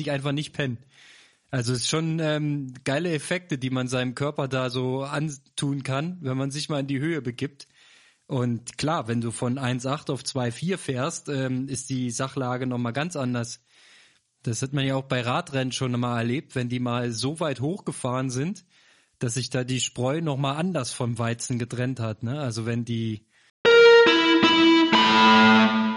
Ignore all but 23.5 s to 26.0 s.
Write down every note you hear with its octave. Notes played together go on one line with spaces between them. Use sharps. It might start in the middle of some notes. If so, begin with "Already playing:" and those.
A#4
E4
E4
A3 B5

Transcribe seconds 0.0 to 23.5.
ich einfach nicht pennen. Also es ist schon ähm, geile Effekte, die man seinem Körper da so antun kann, wenn man sich mal in die Höhe begibt. Und klar, wenn du von 1,8 auf 2,4 fährst, ähm, ist die Sachlage nochmal ganz anders. Das hat man ja auch bei Radrennen schon mal erlebt, wenn die mal so weit hochgefahren sind, dass sich da die Spreu nochmal anders vom Weizen getrennt hat. Ne? Also wenn die